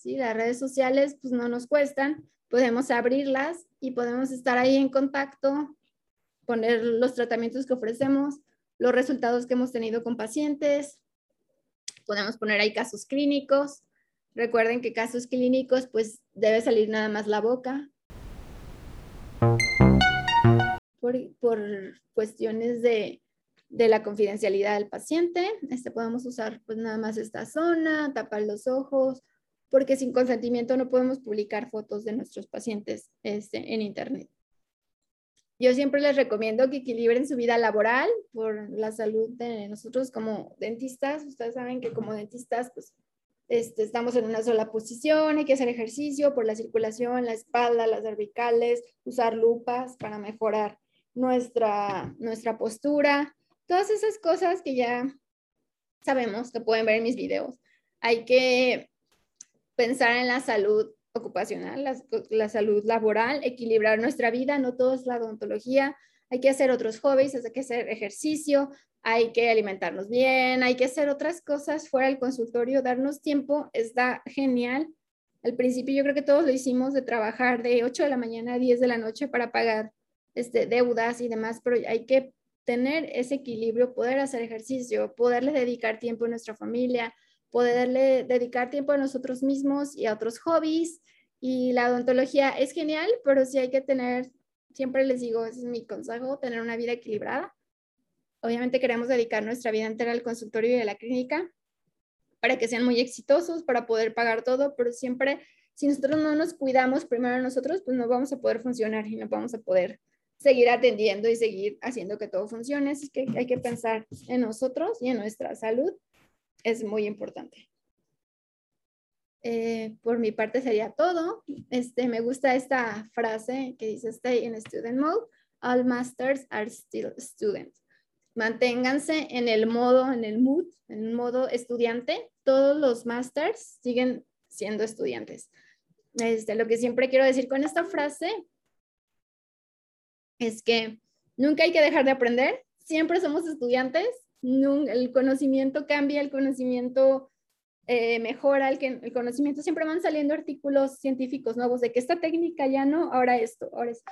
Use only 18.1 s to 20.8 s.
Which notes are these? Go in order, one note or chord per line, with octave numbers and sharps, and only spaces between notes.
A#2
C7
C2
F#5
A#5
A#2
F#5